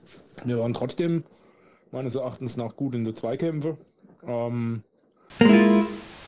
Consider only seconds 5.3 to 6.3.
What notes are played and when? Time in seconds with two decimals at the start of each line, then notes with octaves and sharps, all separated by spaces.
5.41 A#3
5.45 G#3
5.49 E4
5.53 F4